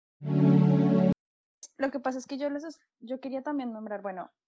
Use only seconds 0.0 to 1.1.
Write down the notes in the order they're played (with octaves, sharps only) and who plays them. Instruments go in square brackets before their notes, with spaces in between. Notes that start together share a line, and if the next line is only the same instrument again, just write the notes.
[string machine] D3 F#3 A3 C#4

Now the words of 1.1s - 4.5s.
Lo que pasa es que yo les, yo quería también nombrar, bueno,